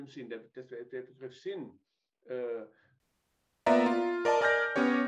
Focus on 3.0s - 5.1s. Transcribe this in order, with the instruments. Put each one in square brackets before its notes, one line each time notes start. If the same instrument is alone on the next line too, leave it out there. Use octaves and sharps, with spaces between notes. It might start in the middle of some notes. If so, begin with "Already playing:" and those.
[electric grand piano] A#3 B3 F4 D5 E5 A#5
F4
A#4 D5 D#5 A5
A#4 D5 G#5 F6 G6 A#6
B3 C#4 G4 C#5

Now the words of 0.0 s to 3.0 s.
dem Sinn. Der, das, der Begriff Sinn, äh,